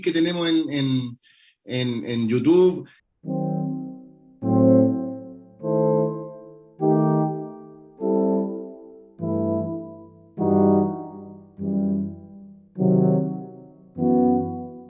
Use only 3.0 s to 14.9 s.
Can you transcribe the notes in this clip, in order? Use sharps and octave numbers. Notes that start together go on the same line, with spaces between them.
D#3 F#3 C4
A2 F#3 C4
D#3 A3 E4 A4 C5
D#3 A3 D#4 G4
G3 C4 E4 A4
G2 E3 A3 E4
G2 E3 G3 D#4 F#4
F#2 E3 G3
C3 D#3 F#3
F#2 E3 B3 F#4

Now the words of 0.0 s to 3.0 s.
que tenemos en, en, en, YouTube.